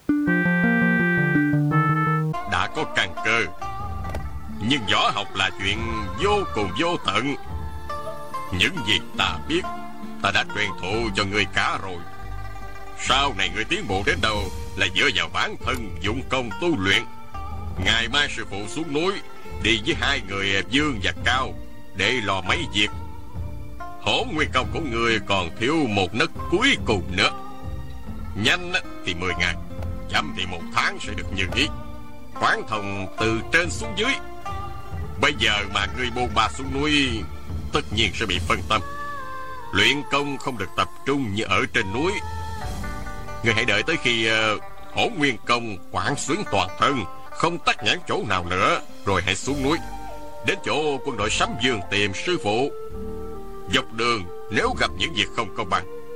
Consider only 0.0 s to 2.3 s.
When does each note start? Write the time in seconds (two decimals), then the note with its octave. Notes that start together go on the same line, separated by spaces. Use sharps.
0.09 D4
0.27 F3 G4
0.45 F3
0.64 A#3
0.82 F3
1.00 F3
1.17 D3
1.35 D4
1.53 D3
1.71 D#3 A4
1.89 D#3
1.95 A4
2.07 D#3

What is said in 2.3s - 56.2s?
đã có căn cơ Nhưng võ học là chuyện vô cùng vô tận. Những gì ta biết Ta đã truyền thụ cho người cả rồi. Sau này người tiến bộ đến đâu Là dựa vào bản thân dụng công tu luyện. Ngày mai sư phụ xuống núi Đi với hai người Dương và Cao Để lo mấy việc. Hổ nguyên công của người còn thiếu một nấc cuối cùng nữa. Nhanh thì 10 ngày Chậm thì một tháng sẽ được như ý. Khoáng thông từ trên xuống dưới. Bây giờ mà người bôn ba xuống núi Tất nhiên sẽ bị phân tâm. Luyện công không được tập trung như ở trên núi. Người hãy đợi tới khi uh, hổ nguyên công quảng xuyến toàn thân. Không tắc nhãn chỗ nào nữa, Rồi hãy xuống núi. Đến chỗ quân đội sắm dương tìm sư phụ. Dọc đường, nếu gặp những việc không công bằng,